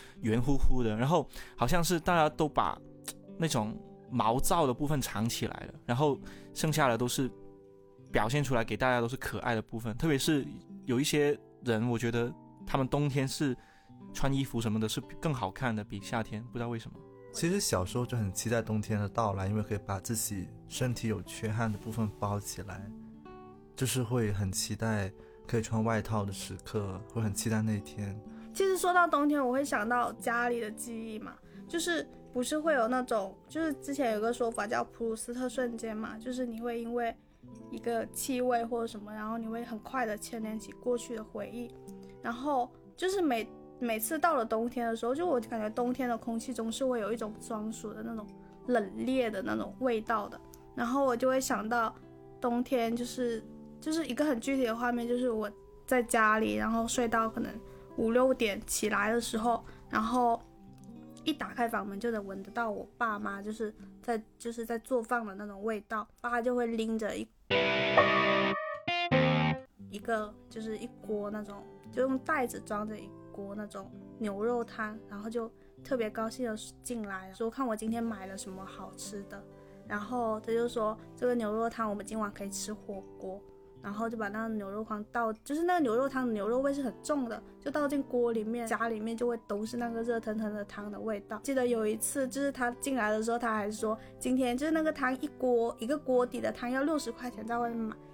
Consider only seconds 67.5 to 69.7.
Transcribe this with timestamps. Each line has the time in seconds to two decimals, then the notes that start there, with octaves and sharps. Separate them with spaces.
67.51 G3 E4 B4
67.97 D5 D#5 C#6
68.88 F4
69.12 D#2 C4